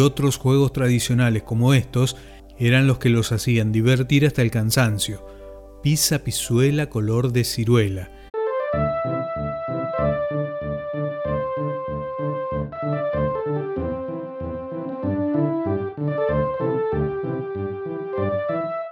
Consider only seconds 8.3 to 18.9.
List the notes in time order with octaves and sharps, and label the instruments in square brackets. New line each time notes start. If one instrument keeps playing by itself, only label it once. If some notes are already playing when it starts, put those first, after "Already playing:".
[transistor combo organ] A4
C5
D5
D2 E5
C3 E3
D2
C3 E3
C5
D2 D5
D3
D2
D3
D2 C5
D3
D2
D3
D2
E5
D3
D5
D2 C5
A4
D3
G4
E2 C4
E3
E2
E3
C4
G2 D4
D3 E4
G2 G4
D3
D5
A4
D2 C5
C5
C3 E3 A4
D2 G4
C3 E3
G2
E3
C5
G2 D5
E3 E5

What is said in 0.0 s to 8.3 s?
otros juegos tradicionales como estos eran los que los hacían divertir hasta el cansancio. Pisa pisuela color de ciruela.